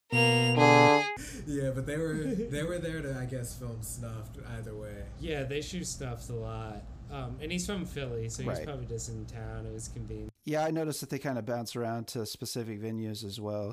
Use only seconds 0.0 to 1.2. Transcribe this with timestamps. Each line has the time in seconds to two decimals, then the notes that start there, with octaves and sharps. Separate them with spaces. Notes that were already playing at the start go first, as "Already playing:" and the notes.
0.12 B2 A#3 F7
0.57 D3 G#4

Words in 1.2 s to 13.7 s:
yeah, but they were they were there to I guess film snuffed either way. yeah, they shoot stuffs a lot. Um, and he's from Philly, so he's Right. probably just in town. It was convenient. Yeah, I noticed that they kind of bounce around to specific venues as well.